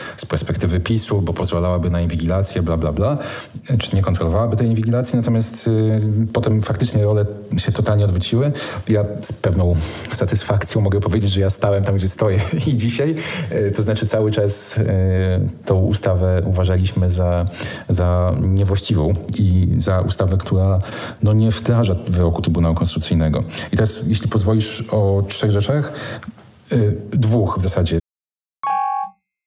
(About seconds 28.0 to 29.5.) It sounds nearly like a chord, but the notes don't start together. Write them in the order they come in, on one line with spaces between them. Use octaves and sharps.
C#6 G#5 G5